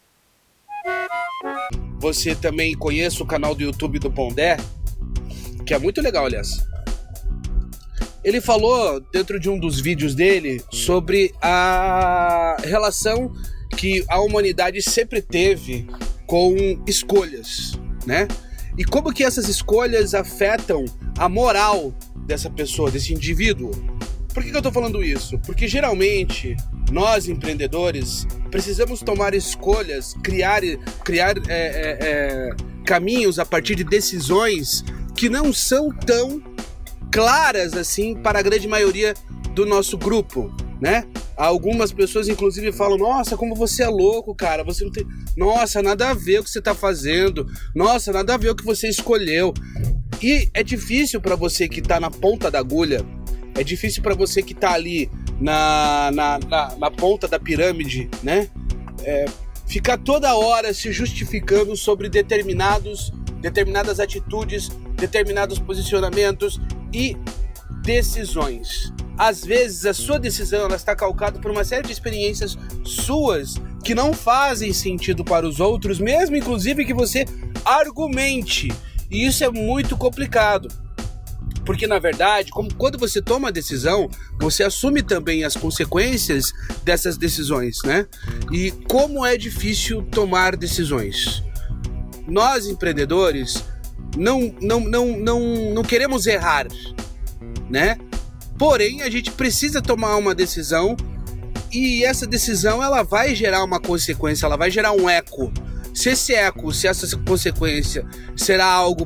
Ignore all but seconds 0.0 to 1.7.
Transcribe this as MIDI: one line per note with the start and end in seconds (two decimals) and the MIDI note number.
0.69 0.83 80
0.85 1.04 66
0.85 1.04 76
0.85 1.04 77
1.09 1.25 77
1.09 1.25 83
1.09 1.25 87
1.09 1.25 89
1.26 1.40 84
1.42 1.54 61
1.42 1.54 66
1.42 1.54 69
1.54 1.66 73
1.54 1.66 78
1.54 1.66 87